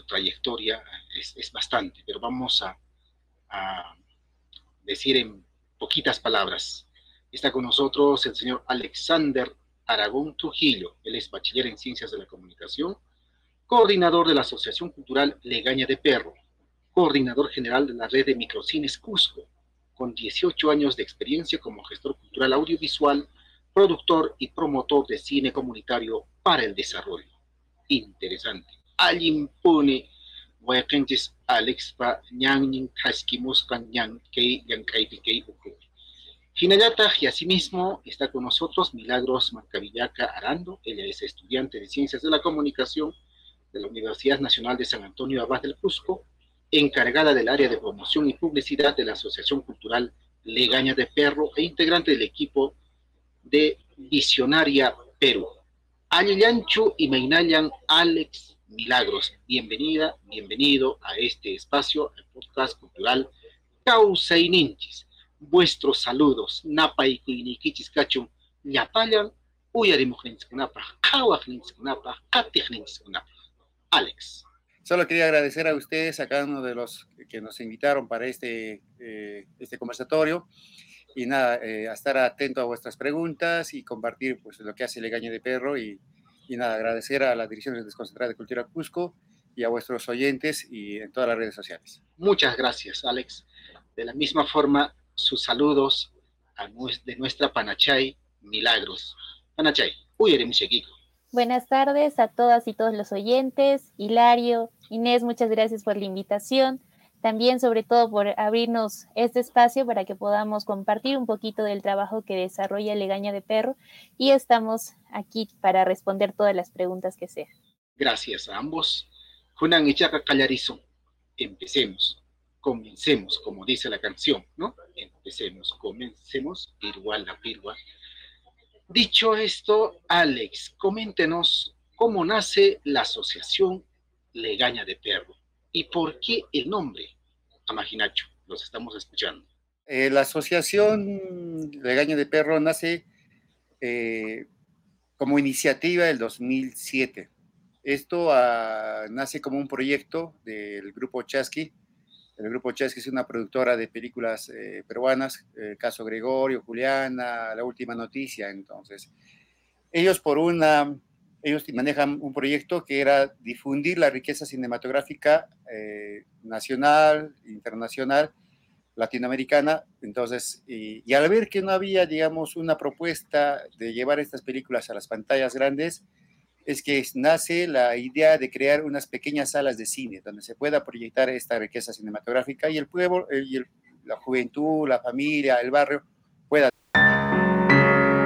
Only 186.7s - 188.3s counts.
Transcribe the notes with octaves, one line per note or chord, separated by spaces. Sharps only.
C#2 A6
F#3
C#3 B6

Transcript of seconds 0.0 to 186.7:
trayectoria es, bastante, pero vamos a, a, decir en poquitas palabras. Está con nosotros el señor Alexander Aragón Trujillo, él es bachiller en Ciencias de la Comunicación, coordinador de la Asociación Cultural Legaña de Perro, coordinador general de la red de microcines Cusco, con 18 años de experiencia como gestor cultural audiovisual, productor y promotor de cine comunitario para el desarrollo. Interesante. Alimpone Guayacanches Alexpa Ñangnin Kaskimuskan Ñang Kei Yankaipi Kei Hinayata y asimismo está con nosotros Milagros Macavillaca Arando. Ella es estudiante de Ciencias de la Comunicación de la Universidad Nacional de San Antonio Abad del Cusco encargada del área de promoción y publicidad de la Asociación Cultural Legaña de Perro e integrante del equipo de Visionaria Perú. Alianchu y Meinayan Alex Milagros, bienvenida, bienvenido a este espacio, el podcast cultural Causa y Ninchis. Vuestros saludos, Napa y Kuinikichis Kachum, Yapayan, Uyarimujenitskunapa, Kawajnintskunapa, Katijnintskunapa. Alex. Solo quería agradecer a ustedes, a cada uno de los que nos invitaron para este, eh, este conversatorio y nada, eh, a estar atento a vuestras preguntas y compartir pues, lo que hace Legaña de Perro y, y nada, agradecer a la Dirección Desconcentrada de Cultura Cusco y a vuestros oyentes y en todas las redes sociales. Muchas gracias, Alex. De la misma forma, sus saludos a de nuestra Panachay Milagros. Panachay, uy, chiquito. Buenas tardes a todas y todos los oyentes. Hilario, Inés, muchas gracias por la invitación. También, sobre todo, por abrirnos este espacio para que podamos compartir un poquito del trabajo que desarrolla Legaña de Perro. Y estamos aquí para responder todas las preguntas que sean. Gracias a ambos. Junan y Chaca Callarizo. Empecemos. Comencemos, como dice la canción, ¿no? Empecemos, comencemos. Pirua la pirua Dicho esto, Alex, coméntenos cómo nace la Asociación Legaña de Perro y por qué el nombre Amaginacho. Los estamos escuchando. Eh, la Asociación Legaña de Perro nace eh, como iniciativa del 2007. Esto ah, nace como un proyecto del grupo Chasqui, el grupo Chesky es una productora de películas eh, peruanas, el caso Gregorio, Juliana, La Última Noticia. Entonces, ellos por una, ellos manejan un proyecto que era difundir la riqueza cinematográfica eh, nacional, internacional, latinoamericana. Entonces, y, y al ver que no había, digamos, una propuesta de llevar estas películas a las pantallas grandes, es que nace la idea de crear unas pequeñas salas de cine donde se pueda proyectar esta riqueza cinematográfica y el pueblo, eh, y la juventud, la familia, el barrio pueda